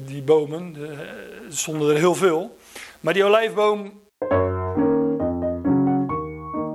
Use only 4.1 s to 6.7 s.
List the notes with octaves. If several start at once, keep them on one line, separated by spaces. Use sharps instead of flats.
C5
F#2 C#5
D#3 A#3 C#4
F2 D#5
D#5
C#3 F#3 C#4
F#5
D#2 C#6
D#3 A#3 D#4